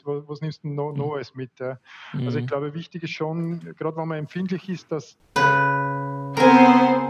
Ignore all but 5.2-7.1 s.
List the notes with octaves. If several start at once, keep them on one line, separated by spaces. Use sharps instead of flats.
C#3 B4
B3 C4 G#4 A#4 C5 G#5